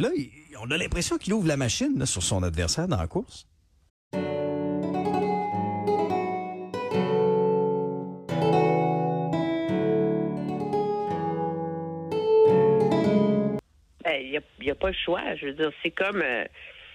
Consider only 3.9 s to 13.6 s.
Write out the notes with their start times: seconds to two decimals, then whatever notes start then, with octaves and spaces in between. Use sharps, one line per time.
4.13 F#2 D3 F#3 D4
4.83 E4
4.94 F#4
5.05 G#4
5.14 F#4
5.22 G#4
5.52 G#2 F#3
5.87 G#4
5.99 E4
6.10 F#4
6.74 B4
6.91 E2 C#3 F#3 A4
8.29 E2 C#3 E3 B4
8.42 A4
8.53 F#4
9.33 E4
9.68 D2 D3 F#3
10.37 D4
10.48 F#4
10.60 G#4
10.73 G#4
11.07 F#2 E3
12.12 A4
12.45 D2 C#3 F#3
12.80 G#4
12.91 E4
13.04 G#3